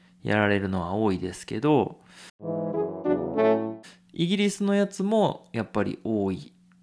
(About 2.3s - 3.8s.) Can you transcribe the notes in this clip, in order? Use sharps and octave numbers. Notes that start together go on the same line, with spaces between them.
G#2 E3
F#2 E3 E4 G#4
E2 C#3 F#3 D4 F#4
A2 F#3 A3 C#4